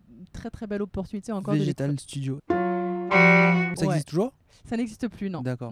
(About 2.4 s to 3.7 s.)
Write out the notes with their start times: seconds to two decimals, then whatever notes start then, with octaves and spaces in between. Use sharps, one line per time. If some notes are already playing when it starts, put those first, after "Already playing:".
2.50 F#3 F4
3.11 F3 G3 F#4 C6